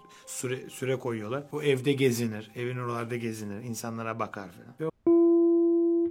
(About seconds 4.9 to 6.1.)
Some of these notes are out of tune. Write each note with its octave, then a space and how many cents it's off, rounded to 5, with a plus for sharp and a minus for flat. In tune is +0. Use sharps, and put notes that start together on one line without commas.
E4 +45